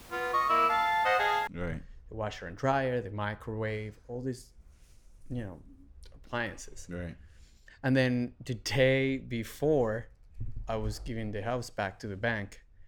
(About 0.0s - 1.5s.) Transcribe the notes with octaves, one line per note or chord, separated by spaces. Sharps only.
B3 F4
D#5 C#6
A#3 E4 E6
F5 A5
C5 D#5 F#5
G#4 F5 A5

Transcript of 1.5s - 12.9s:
Right. the washer and dryer, the microwave, all this, you know, appliances. Right. And then the day before I was giving the house back to the bank,